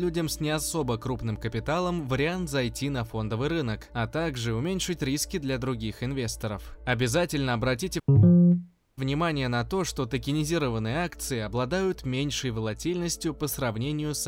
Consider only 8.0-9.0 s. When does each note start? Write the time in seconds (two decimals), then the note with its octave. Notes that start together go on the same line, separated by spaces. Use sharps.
8.08 C#3
8.16 G#2
8.23 F3